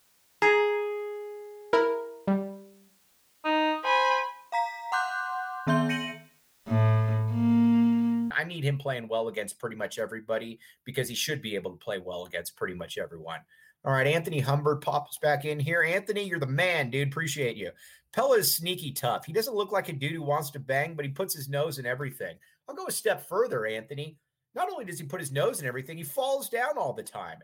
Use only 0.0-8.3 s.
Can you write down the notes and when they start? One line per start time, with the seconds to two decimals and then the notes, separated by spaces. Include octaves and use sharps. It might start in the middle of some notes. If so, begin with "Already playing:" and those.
0.42 G#4 A#5
1.73 E4 A#4
2.27 G3
3.45 D#4
3.84 C5 G#5 B5
4.52 F5 A#5 B6
4.92 F#5 C6 D6 F#6 G6
5.67 D#3 B3 E5 C6 G6 G7
5.89 A#6 C#7 D#7 F#7
6.67 A2
7.32 A#3